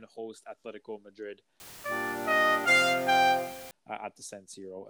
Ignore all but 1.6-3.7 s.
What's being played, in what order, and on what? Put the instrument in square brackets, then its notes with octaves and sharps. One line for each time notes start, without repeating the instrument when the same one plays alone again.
[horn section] A#2 G3 D4 D5
D#5
C3 F3 C4 F5
G5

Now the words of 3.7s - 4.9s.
uh, at the San Siro